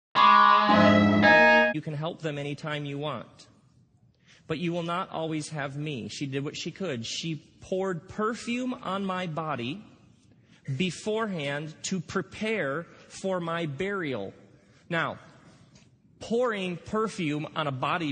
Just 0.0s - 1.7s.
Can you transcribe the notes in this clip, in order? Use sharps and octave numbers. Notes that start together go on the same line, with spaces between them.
G#3 B5 C#6 D6
F2 G#2 D4 E5 G#5
A#3 D#4 D#5 G#5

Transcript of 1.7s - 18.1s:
you can help them anytime you want. But you will not always have me. She did what she could. She poured perfume on my body beforehand to prepare for my burial. Now, pouring perfume on a body